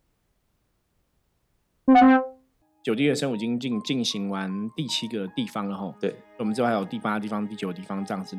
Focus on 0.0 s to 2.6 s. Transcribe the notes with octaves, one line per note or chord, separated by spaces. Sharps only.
C4
F#5
C4